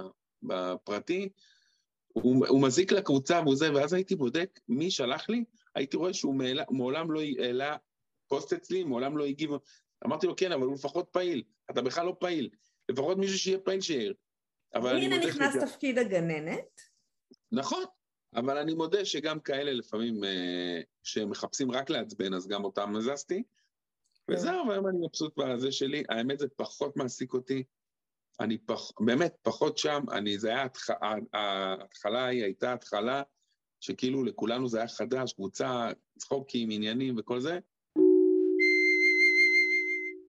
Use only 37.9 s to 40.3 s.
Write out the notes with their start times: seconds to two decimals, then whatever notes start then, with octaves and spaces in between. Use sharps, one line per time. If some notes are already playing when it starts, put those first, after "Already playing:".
37.96 D#4 F#4
38.60 C7